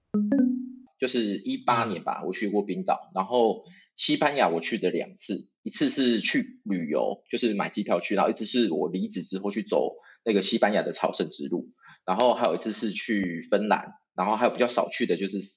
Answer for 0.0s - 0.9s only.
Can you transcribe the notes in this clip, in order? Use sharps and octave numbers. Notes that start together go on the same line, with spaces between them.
G#3
C#4
B3